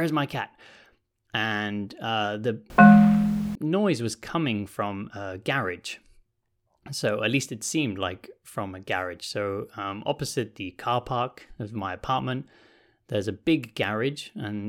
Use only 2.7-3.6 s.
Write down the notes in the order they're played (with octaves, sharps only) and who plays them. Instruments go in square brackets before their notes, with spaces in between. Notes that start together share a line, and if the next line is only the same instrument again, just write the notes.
[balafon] E3 G#3